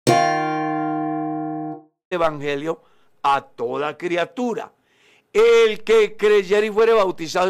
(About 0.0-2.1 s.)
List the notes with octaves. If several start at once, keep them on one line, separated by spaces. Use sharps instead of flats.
D#3 F4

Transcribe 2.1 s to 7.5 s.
Evangelio a toda criatura. El que creyere y fuere bautizado,